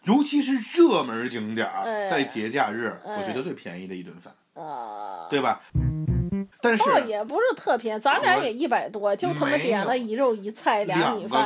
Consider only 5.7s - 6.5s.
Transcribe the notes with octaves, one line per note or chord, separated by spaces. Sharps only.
C2 B2 D#3
C2 B2 F3
G3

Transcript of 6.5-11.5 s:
但是倒也不是特便宜，咱俩也一百多，就他妈点了一肉一菜俩两个米饭。